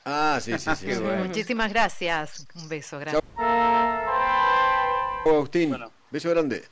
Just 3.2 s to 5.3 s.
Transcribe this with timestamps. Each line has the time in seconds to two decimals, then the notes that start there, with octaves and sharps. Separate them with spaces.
3.38 A#3 A4 E5 F5 A#5
4.08 B4 C5 G5 A5 B5 C6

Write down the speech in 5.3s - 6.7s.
Chao, Agustín. Bueno. Beso grande.